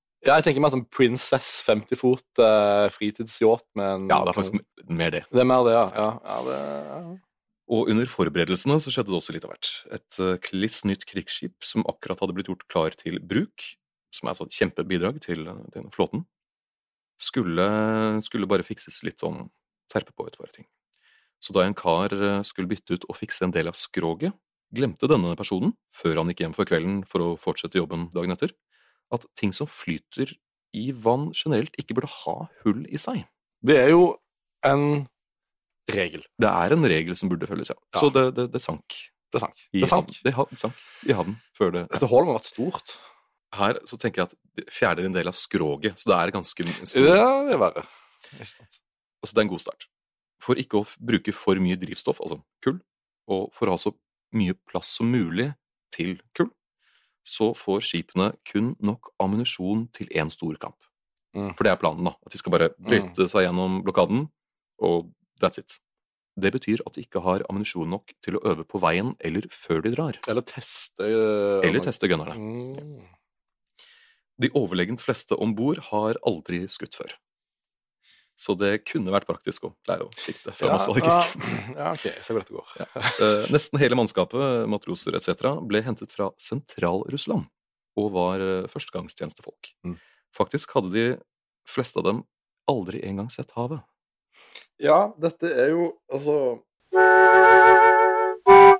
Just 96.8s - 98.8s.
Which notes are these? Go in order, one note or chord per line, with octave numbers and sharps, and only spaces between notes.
F#4 A4 C#5
G4 F5 F#5 B5